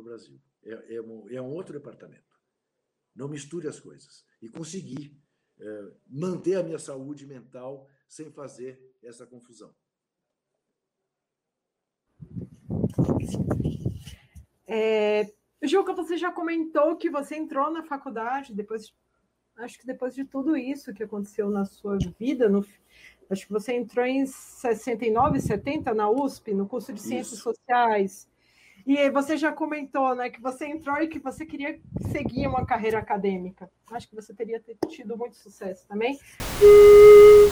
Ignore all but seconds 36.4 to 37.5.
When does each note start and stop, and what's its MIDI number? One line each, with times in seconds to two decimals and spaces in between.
36.61 37.43 68